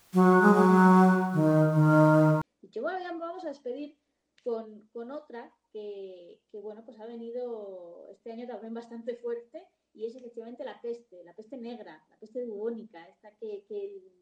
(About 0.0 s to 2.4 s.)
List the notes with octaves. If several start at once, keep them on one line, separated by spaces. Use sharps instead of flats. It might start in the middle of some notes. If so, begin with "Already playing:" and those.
F#3
G#3
F#3
D#3
D#3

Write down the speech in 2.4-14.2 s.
y que bueno, vamos a despedir con, otra que, bueno, pues ha venido este año también bastante fuerte y es efectivamente la peste, la peste negra, la peste bubónica, esta que, que,